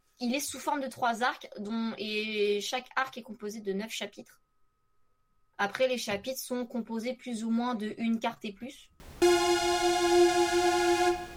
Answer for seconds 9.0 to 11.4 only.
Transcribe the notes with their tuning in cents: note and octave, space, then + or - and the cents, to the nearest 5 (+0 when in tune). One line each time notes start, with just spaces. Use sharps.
F4 +0 F5 +45 G#5 +0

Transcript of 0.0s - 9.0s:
il est sous forme de trois arcs, dont et chaque arc est composé de neuf chapitres. Après, les chapitres sont composés plus ou moins de une carte et plus.